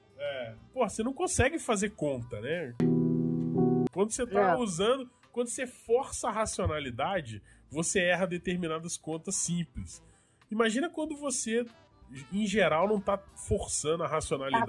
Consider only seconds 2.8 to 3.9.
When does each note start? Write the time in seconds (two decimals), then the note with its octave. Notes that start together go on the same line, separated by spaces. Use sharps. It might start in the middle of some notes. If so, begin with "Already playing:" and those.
Already playing: C3 E3 B3 F#4
3.54 C3 E3 B3 F#4